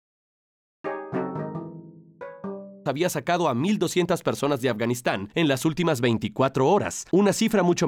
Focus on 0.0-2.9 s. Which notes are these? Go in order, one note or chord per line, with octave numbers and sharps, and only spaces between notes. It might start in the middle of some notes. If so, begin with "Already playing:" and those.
D#4 G4 G#4 C#5
C#3 F#3 C4 D#4 F#4 A4
D#3 G#3 D#4
E3
B4 C#5
G3